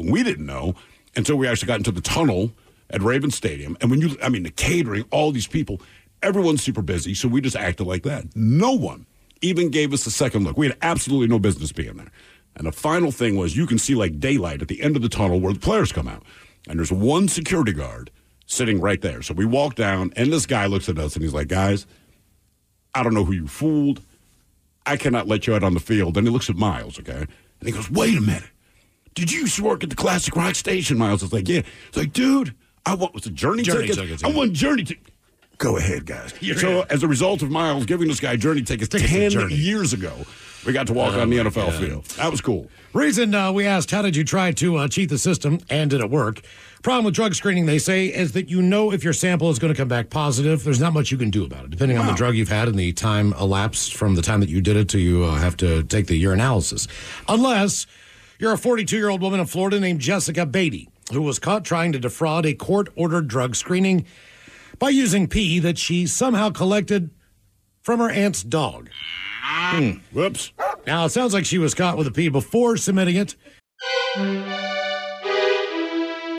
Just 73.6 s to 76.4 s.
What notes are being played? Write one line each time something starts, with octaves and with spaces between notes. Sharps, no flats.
B4 C5 G5 F#6 G6
G3
D5 F#5
G4 G#4 B4 D#5
E4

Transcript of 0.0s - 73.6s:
We didn't know until we actually got into the tunnel at Raven Stadium. And when you, I mean, the catering, all these people, everyone's super busy. So we just acted like that. No one even gave us a second look. We had absolutely no business being there. And the final thing was you can see like daylight at the end of the tunnel where the players come out. And there's one security guard sitting right there. So we walk down, and this guy looks at us and he's like, guys, I don't know who you fooled. I cannot let you out on the field. And he looks at Miles, okay? And he goes, wait a minute. Did you used to work at the Classic Rock Station, Miles? It's like, yeah. It's like, dude, I want, was it Journey, Journey tickets? tickets, I want Journey tickets. Go ahead, guys. so, as a result of Miles giving this guy Journey tickets ten Journey. years ago, we got to walk Oh, on the NFL God. field. That was cool. Reason uh, we asked, how did you try to uh, cheat the system and did it work? Problem with drug screening, they say, is that you know if your sample is going to come back positive. There's not much you can do about it, depending on the drug you've had and the time elapsed from the time that you did it to you uh, have to take the urinalysis. Unless you're a 42 year old woman in Florida named Jessica Beatty, who was caught trying to defraud a court ordered drug screening by using pee that she somehow collected from her aunt's dog. Hmm. Whoops. Now, it sounds like she was caught with a pee before submitting it.